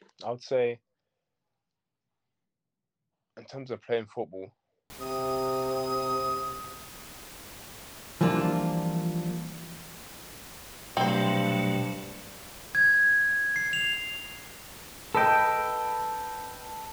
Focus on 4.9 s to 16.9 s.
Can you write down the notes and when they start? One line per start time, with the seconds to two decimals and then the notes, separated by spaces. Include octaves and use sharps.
5.00 C3 D#6
8.21 E3 F3 G3 A#3 D4 F4
10.97 G2 B2 F#3 A3 C4 C5
12.75 G#6
13.56 C7
13.73 F7
15.15 A4 B4 D#5 G5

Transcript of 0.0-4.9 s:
I would say, in terms of playing football,